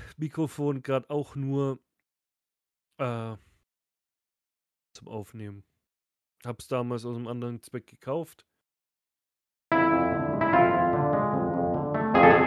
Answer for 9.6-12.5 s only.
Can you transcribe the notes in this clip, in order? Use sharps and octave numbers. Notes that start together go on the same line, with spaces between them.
F2 E4
F2
D3
G#3
E4
F2 F4
F2
D3
G#3
F2
F2
D3
A3
F2 G#4
A4
G#4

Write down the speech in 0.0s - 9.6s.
Mikrofon gerade auch nur äh, zum Aufnehmen. Hab's damals aus einem anderen Zweck gekauft.